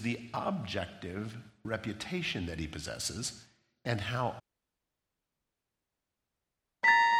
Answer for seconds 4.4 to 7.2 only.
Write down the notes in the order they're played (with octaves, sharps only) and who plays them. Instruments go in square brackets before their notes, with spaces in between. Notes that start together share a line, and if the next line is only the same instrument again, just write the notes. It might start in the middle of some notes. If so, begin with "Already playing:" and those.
[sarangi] A#5 [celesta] A6 B6